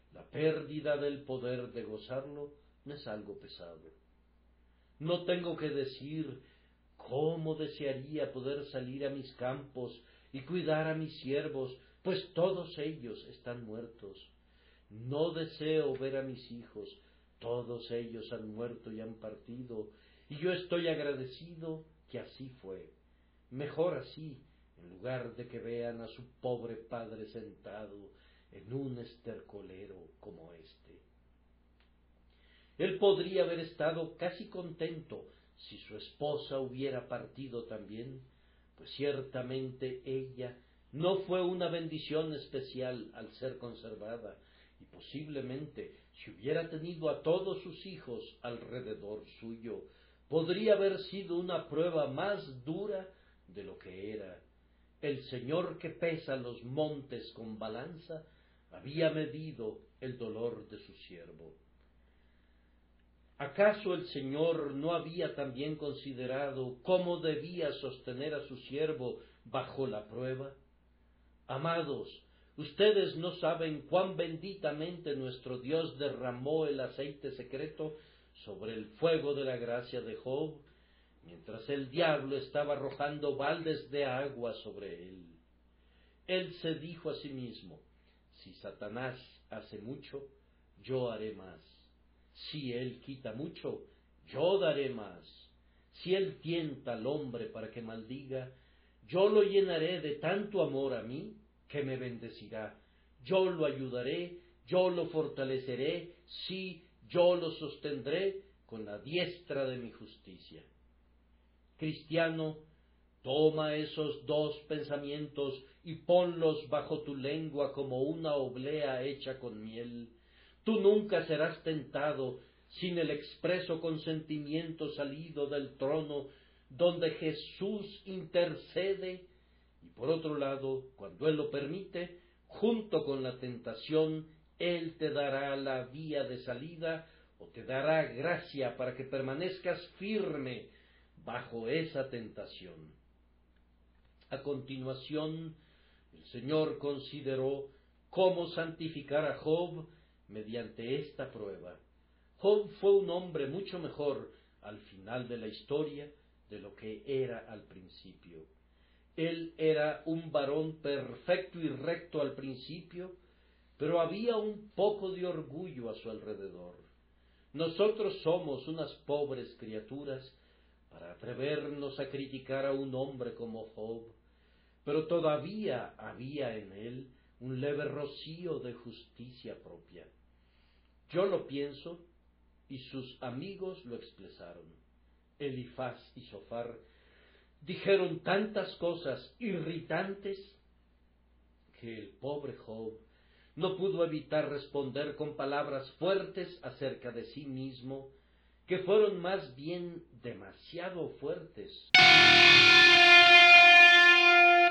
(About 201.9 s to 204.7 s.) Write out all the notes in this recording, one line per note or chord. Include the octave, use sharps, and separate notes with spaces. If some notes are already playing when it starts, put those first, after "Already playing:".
F4 F#5